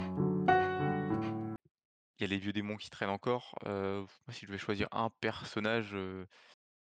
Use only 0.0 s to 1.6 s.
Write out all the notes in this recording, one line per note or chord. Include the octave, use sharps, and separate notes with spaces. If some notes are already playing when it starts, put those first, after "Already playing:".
Already playing: F#2
D3 F#3
F#2 F#4 F#5
D3 G3
A2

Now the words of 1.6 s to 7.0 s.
il y a les vieux démons qui traînent encore. Moi, si je devais choisir un personnage, heu